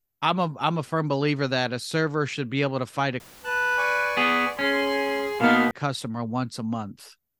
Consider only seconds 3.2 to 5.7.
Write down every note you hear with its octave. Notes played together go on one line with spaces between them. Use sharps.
B4 A5 F#6
D5 G#5 C#6
B3 G#4
C#4 G#4 G#5 C6
B2 A#3 B3 D#4 F5 A5 C6 F6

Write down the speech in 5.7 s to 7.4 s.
customer once a month.